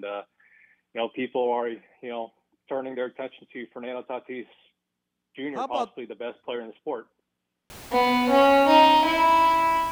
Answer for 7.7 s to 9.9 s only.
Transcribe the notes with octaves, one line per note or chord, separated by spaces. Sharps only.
B3
C#4
D#4
E4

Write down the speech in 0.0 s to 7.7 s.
uh, you know people are you know turning their attention to Fernando Tatis Jr., about- possibly the best player in the sport.